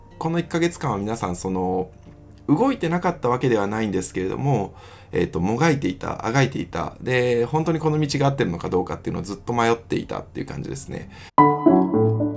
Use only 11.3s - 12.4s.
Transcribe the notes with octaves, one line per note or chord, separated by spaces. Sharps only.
D3 B5
F#3 C#4 E4
A2
D4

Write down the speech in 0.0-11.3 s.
この1ヶ月間は皆さん、その、動いてなかったわけではないんですけれども、えっ、ー、と、もがいていた、あがいていた。で、本当にこの道が合ってるのかどうかっていうのをずっと迷っていたっていう感じですね。